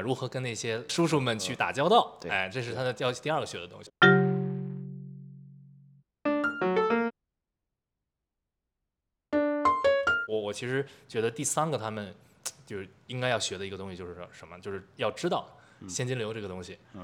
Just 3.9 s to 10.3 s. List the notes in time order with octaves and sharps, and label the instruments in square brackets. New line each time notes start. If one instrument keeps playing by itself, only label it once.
[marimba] C#3 F#3 F4 G4 A#6
[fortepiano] D4
F6
F#3
A4
A#3
[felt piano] D4
C6
C#5
F6